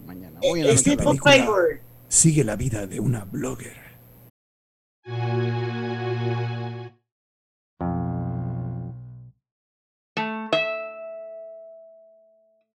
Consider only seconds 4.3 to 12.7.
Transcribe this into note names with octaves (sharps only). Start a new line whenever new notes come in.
A#2 F#4 G#5
B1 F2
A3
E5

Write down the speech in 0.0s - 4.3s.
Mañana. Hoy en la A noche la simple ve. favor. Sigue la vida de una blogger